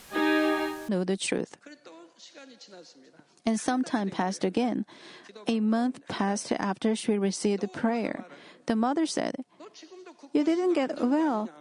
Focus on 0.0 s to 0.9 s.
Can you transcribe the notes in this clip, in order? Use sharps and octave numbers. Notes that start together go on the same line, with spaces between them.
D#4 G4 G#5